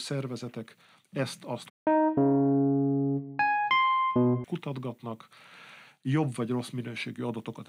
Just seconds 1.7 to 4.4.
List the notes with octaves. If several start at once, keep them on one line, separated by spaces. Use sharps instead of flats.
D#4
C#3
G#5
C6
B2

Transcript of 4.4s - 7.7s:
kutatgatnak, jobb vagy rossz minőségű adatokat